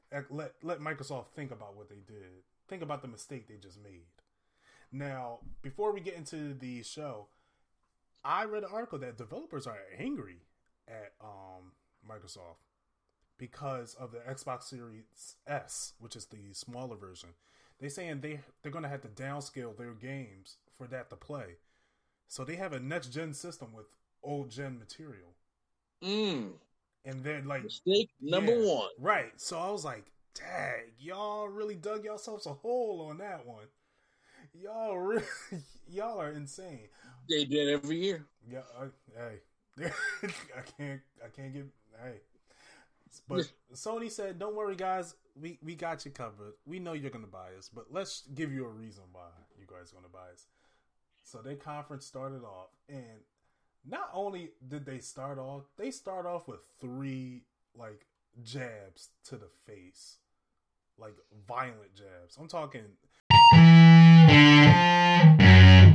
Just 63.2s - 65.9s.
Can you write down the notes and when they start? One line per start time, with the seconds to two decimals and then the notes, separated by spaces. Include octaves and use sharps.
63.31 A#5
63.53 E3
64.28 D3
64.67 F3
65.40 F#2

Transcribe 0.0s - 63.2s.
and let let Microsoft think about what they did. Think about the mistake they just made." Now, before we get into the show, I read an article that developers are angry at um Microsoft because of the Xbox Series S, which is the smaller version. They saying they they're gonna have to downscale their games for that to play. So they have a next gen system with old gen material. Mm. And then like Mistake number yeah, one. Right. So I was like, dang, y'all really dug yourselves a hole on that one. Y'all really y'all are insane. They did every year. Yeah, I, hey, I can't, I can't get, hey. But Sony said, "Don't worry, guys. We we got you covered. We know you're gonna buy us, but let's give you a reason why you guys are gonna buy us." So their conference started off, and not only did they start off, they start off with three like jabs to the face, like violent jabs. I'm talking.